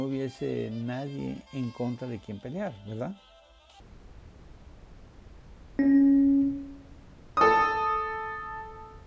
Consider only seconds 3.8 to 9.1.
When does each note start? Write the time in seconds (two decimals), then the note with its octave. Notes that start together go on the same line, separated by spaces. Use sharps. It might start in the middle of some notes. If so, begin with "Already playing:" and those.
5.79 C#4
7.37 A4 D#6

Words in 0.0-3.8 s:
hubiese nadie en contra de quien pelear, ¿verdad?